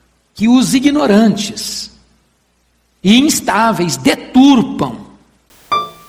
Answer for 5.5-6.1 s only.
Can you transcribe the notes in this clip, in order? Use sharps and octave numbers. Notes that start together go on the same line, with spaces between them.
D6